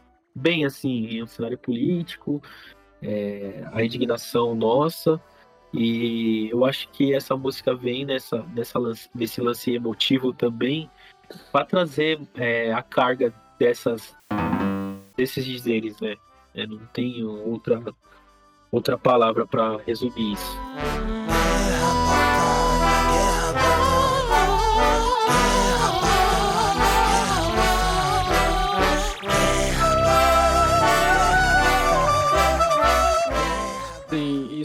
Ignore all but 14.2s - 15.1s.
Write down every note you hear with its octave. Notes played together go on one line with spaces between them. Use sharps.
G#2
E2
G#2
F#2
G2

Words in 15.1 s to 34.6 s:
desses dizeres, né? Eu não tenho outra, outra palavra para resumir isso. Sim,